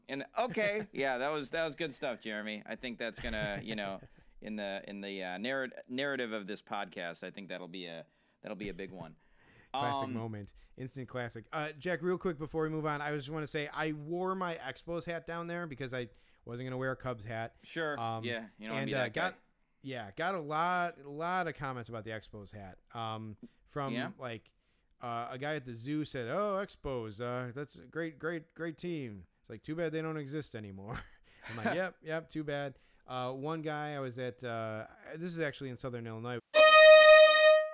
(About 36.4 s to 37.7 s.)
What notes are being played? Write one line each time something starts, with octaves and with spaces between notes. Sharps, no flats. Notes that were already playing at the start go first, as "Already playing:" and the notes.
D#5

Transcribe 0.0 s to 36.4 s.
And okay, yeah, that was that was good stuff, Jeremy. I think that's gonna, you know, in the in the uh, narrative narrative of this podcast, I think that'll be a that'll be a big one. Classic Um, moment, instant classic. Uh, Jack, real quick before we move on, I just want to say I wore my Expos hat down there because I wasn't gonna wear a Cubs hat. Sure, yeah, you don't and uh, got yeah, got a lot, a lot of comments about the Expos hat. Um, from Yeah? like uh, a guy at the zoo said, "Oh, Expos, uh, that's a great, great, great team." It's like too bad they don't exist anymore. I'm like, yep, yep, too bad. Uh, one guy I was at. Uh, this is actually in Southern Illinois.